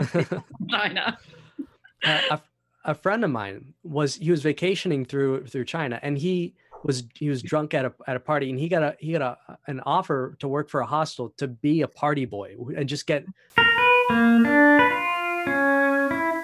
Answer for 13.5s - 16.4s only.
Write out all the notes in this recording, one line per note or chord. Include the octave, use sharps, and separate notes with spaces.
A#4
B4
A#3
D4
B4
F4
C#4
E4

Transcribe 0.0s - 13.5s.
It's all from China. a, a- a friend of mine was he was vacationing through through China, and he was he was drunk at a at a party, and he got a he got a an offer to work for a hostel to be a party boy and just get oh,